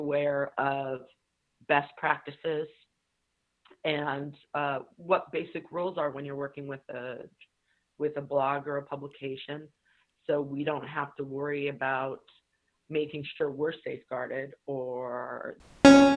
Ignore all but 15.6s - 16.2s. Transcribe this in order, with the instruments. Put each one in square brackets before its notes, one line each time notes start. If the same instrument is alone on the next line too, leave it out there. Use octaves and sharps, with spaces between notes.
[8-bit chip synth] C#4